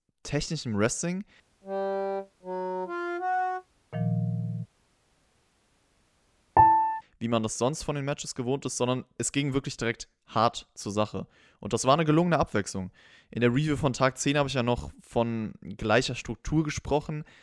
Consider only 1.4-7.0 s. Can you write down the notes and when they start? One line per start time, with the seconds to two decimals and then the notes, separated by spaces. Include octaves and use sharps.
1.64 G3
2.43 F#3
2.87 F4
3.19 F#4
3.93 A#2 D#3 F3
6.57 A5